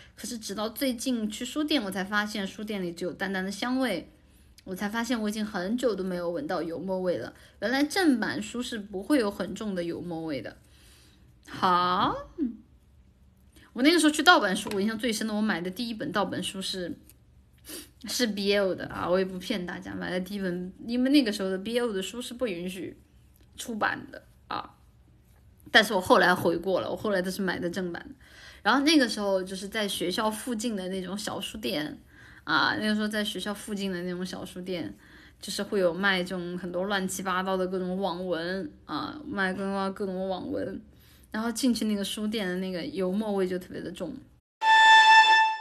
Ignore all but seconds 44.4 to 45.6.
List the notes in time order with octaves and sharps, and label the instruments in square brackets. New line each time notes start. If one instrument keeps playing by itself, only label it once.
[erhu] A5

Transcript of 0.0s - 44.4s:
可是直到最近去书店，我才发现书店里只有淡淡的香味。我才发现我已经很久都没有闻到油墨味了。原来正版书是不会有很重的油墨味的。好，我那个时候去盗版书，我印象最深的，我买的第一本盗版书是。是 BL 的啊，我也不骗大家，买的第一本，因为那个时候的 BL 的书是不允许 出版的啊。但是我后来回过了，我后来都是买的正版的。然后那个时候就是在学校附近的那种小书店啊，那个时候在学校附近的那种小书店，就是会有卖这种很多乱七八糟的各种网文啊，卖各种各种网文。然后进去那个书店的那个油墨味就特别的重，